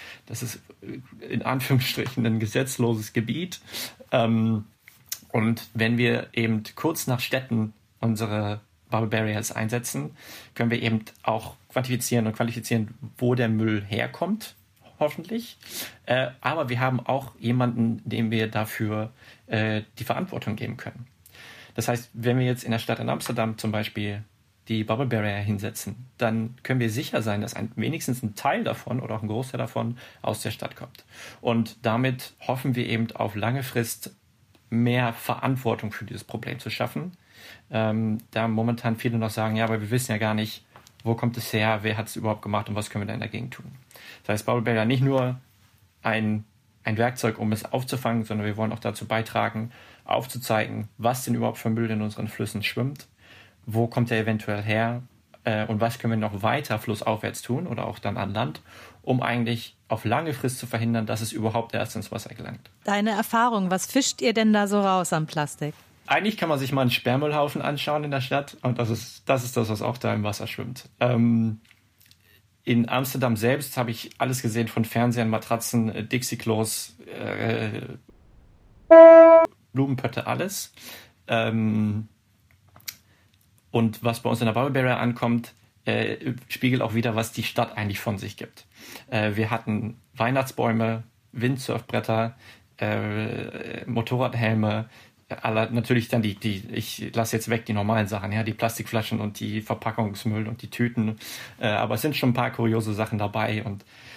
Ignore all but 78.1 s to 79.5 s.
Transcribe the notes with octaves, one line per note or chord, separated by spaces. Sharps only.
E4